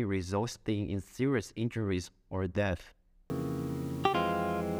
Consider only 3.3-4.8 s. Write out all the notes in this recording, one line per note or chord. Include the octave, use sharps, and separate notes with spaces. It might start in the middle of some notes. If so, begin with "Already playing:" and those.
Already playing: F2 C#3 E3 A#3
G4
F2 E3 G#3 C4 F4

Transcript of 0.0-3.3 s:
resulting in serious injuries or death.